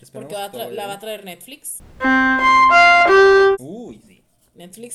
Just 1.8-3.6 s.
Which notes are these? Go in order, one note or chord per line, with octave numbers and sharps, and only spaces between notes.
C4
C6
F5
G4